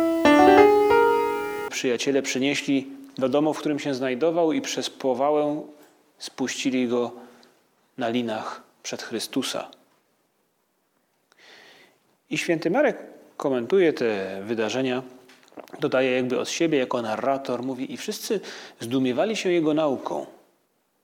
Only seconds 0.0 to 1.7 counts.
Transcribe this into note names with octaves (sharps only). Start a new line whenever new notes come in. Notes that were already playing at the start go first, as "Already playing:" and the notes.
Already playing: E4
D4
F#4
G4
G#4
A#4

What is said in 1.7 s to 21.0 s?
przyjaciele przynieśli do domu, w którym się znajdował i przez powałę spuścili go na linach przed Chrystusa. I święty Marek komentuje te wydarzenia, dodaje jakby od siebie jako narrator, mówi i wszyscy zdumiewali się jego nauką.